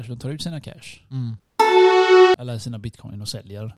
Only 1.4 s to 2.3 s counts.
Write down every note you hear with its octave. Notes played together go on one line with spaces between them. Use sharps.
F#4 A4